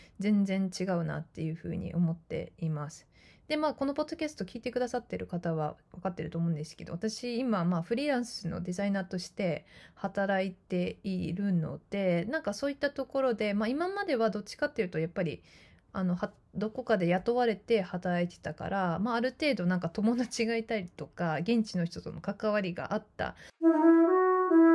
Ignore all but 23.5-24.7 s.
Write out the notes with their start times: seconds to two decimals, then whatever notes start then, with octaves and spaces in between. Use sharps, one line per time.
23.61 E4
23.72 D#4
23.81 E4
24.06 F#4
24.49 E4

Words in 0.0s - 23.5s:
全然違うなっていうふうに思っています。でまあこのポッドキャスト聞いてくださってる方は分かってると思うんですけど私今まあフリーランスのデザイナーとして働いているのでなんかそういったところで、まあ、今まではどっちかっていうとやっぱりあのはどこかで雇われて働いてたから、まあ、ある程度なんか友達がいたりとか現地の人との関わりがあった